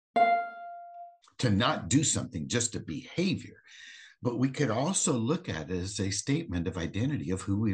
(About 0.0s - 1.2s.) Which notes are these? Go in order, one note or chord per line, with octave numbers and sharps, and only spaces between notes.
F5